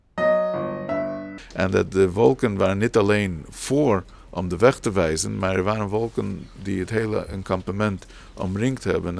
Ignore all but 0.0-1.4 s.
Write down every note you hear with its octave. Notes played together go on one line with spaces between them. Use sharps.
F#3 D#5
G1
G2 E5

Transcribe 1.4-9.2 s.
En dat de wolken waren niet alleen voor om de weg te wijzen, maar er waren wolken die het hele enkampement omringd hebben